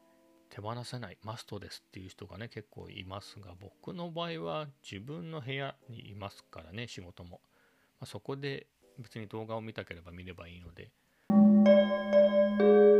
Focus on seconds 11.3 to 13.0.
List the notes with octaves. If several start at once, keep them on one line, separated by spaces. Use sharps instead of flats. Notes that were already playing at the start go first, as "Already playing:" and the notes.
Already playing: G#3
D5
D5
G#4